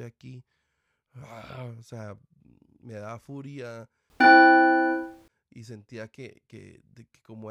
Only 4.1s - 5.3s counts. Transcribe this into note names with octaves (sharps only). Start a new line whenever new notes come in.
C4 E4 G5 F#6 A6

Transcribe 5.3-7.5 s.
y sentía que, que, cómo